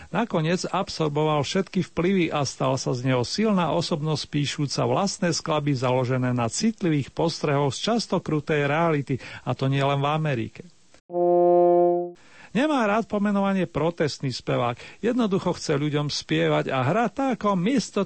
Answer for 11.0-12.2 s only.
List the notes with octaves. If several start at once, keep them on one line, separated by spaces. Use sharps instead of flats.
F3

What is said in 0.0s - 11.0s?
nakoniec absorboval všetky vplyvy a stal sa z neho silná osobnosť píšúca vlastné skladby založené na citlivých postrehoch z často krutej reality, a to nielen v Amerike.